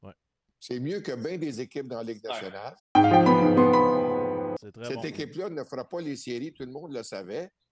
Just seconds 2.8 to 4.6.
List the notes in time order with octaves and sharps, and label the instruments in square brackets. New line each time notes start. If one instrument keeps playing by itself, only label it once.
[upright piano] G#2 G5
F5
F3 G5
B3 B5
G#2
B3 C6
B5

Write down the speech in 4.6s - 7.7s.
Cette équipe-là ne fera pas les séries, tout le monde le savait.